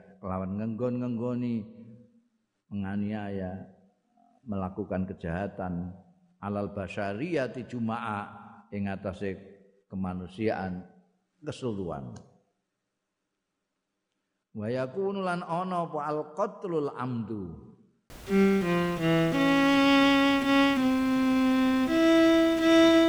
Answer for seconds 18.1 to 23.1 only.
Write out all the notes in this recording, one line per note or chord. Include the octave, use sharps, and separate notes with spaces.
G3
F3
E3
C#4
C#4
C4
E4
E4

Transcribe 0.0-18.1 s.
kelawan ngenggon-ngenggoni menganiaya melakukan kejahatan alal basyariyati juma'a ing atase kemanusiaan keseluruhan wa yakunu lan ana apa? Al qatlul amdu.